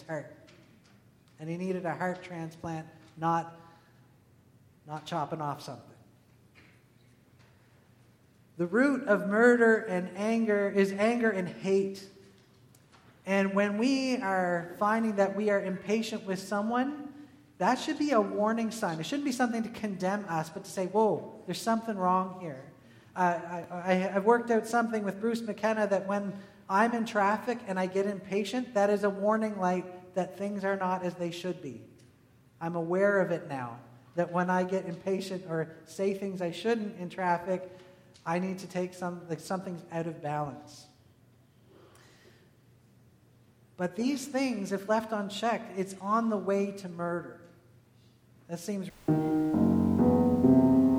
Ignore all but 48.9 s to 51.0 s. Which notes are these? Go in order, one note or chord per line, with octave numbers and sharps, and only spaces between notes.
D#3
F#1
E2
C3